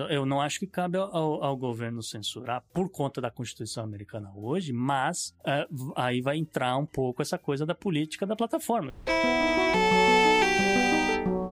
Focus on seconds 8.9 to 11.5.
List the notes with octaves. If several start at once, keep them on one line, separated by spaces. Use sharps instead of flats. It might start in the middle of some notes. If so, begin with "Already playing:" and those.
E4 C5
B3
D#4
F#4
F#3 A4
F#3
B3
D#4
F#4 G4
G3
B3
D#4
A4
F#3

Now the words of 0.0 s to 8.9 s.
Eu não acho que cabe ao, ao- governo censurar por conta da Constituição americana hoje, mas é, aí vai entrar um pouco essa coisa da política da plataforma.